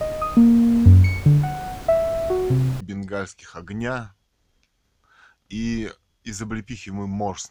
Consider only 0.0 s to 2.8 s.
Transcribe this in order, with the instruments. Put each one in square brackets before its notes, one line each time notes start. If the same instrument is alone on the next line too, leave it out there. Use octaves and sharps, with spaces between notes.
[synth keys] D#5
D#6
A#3
F#2
C#7
D3
F#5
E5
F#4
C3